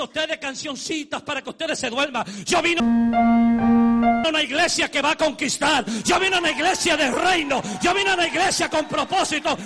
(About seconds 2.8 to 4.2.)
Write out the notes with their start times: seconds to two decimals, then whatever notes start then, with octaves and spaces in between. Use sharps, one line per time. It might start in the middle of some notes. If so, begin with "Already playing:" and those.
Already playing: A#3
3.13 A#3 F5
3.58 A#3 G5
4.03 F5